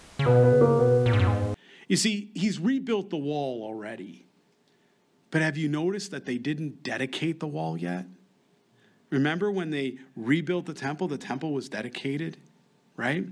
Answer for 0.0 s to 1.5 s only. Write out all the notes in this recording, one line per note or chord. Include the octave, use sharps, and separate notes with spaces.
C#3
B2 B3
B3
C#3
A#3
B2 B3
A#2
G#2
F#2
G#2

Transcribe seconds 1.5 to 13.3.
You see, He's rebuilt the wall already. But have you noticed that they didn't dedicate the wall yet? Remember when they rebuilt the temple, the temple was dedicated, right?